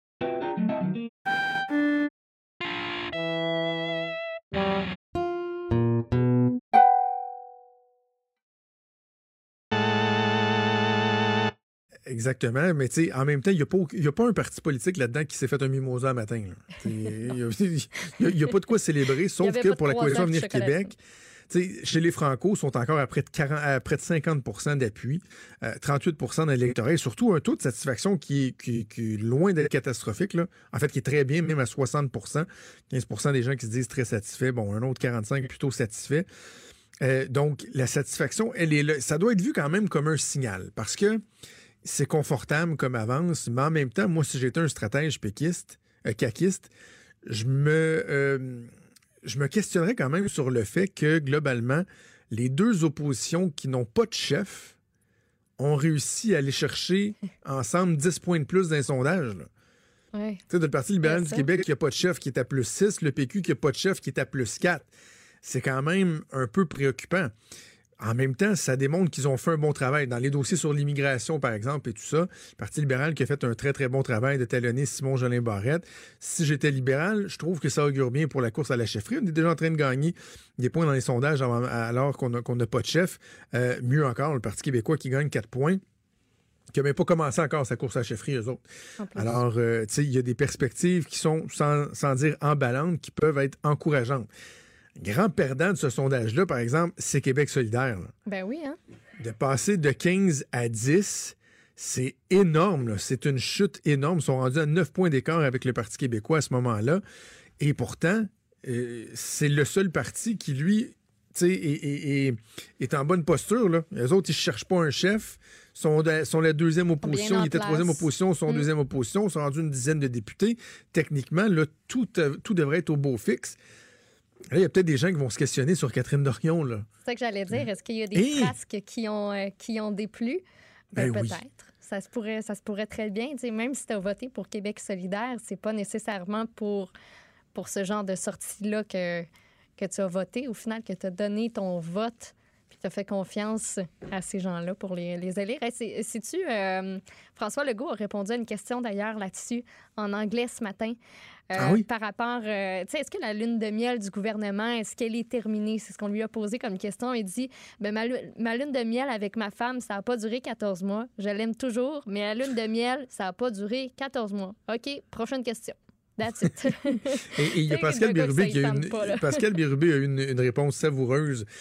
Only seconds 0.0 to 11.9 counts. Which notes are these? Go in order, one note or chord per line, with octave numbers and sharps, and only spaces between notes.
C4 F4 F#4 B4 E5 G5
D4 F4 G#4 D5 G5 A#5
F#3 A3
C4 E4 D#5 E5 F#5 A5
D#3 F#3
A#3
G5
D4
D4 F4
E3 E5
E2 F#3 G3
F4
A#2
B2
B4 F#5 G5
A2 G#3 F#5 A5